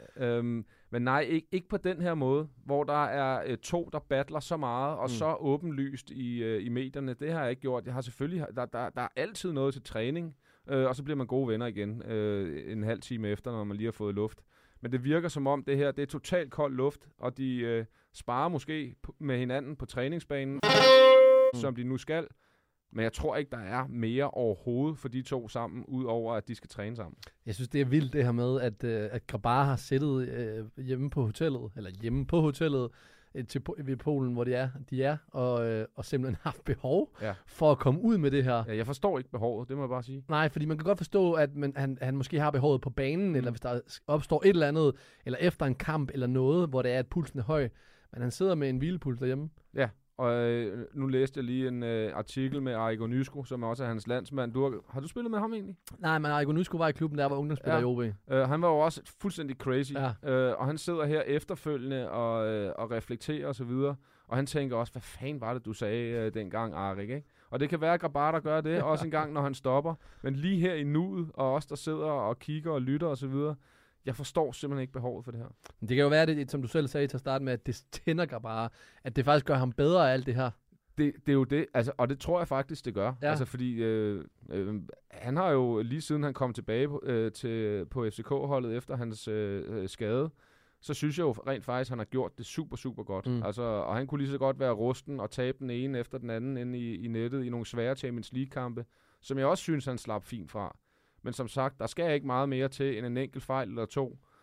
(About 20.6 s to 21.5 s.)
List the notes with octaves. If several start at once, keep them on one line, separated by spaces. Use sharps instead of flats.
G#3
C4
G#3
C4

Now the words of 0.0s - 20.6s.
Øhm, men nej, ikke, ikke på den her måde, hvor der er øh, to, der battler så meget og mm. så åbenlyst i, øh, i medierne. Det har jeg ikke gjort. Jeg har selvfølgelig, der, der, der er altid noget til træning, øh, og så bliver man gode venner igen øh, en halv time efter, når man lige har fået luft. Men det virker som om det her, det er totalt kold luft, og de øh, sparer måske med hinanden på træningsbanen, Mm.